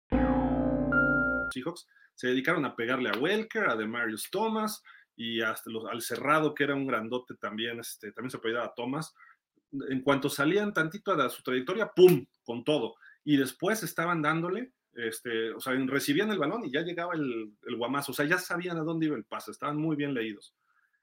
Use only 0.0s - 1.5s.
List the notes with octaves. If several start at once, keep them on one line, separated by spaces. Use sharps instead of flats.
A#1 D3 B3 C4 G#5
F6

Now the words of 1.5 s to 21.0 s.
Seahawks, se dedicaron a pegarle a Welker, a Demarius Thomas y hasta al cerrado que era un grandote también, este, también se a Thomas. En cuanto salían tantito a su trayectoria, ¡pum! con todo. Y después estaban dándole, este, o sea, recibían el balón y ya llegaba el, el guamazo, o sea, ya sabían a dónde iba el pase, estaban muy bien leídos.